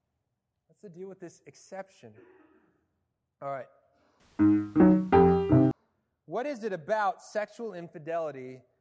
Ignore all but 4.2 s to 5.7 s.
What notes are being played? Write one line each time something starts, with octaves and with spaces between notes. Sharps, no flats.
G#2
D#3 F#3
F2 G4
C3 D#3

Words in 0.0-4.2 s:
What's the deal with this exception? All right.